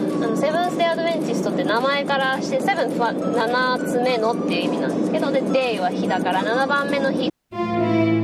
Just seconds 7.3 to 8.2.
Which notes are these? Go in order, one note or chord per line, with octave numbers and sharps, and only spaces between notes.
A2 E3 F4
E4